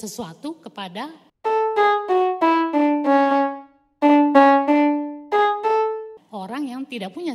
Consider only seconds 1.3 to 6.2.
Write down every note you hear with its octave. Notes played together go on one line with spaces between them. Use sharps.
A4
G#4
F#4
E4
D4
C#4
D4
C#4
D4
G#4
A4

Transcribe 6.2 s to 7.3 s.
orang yang tidak punya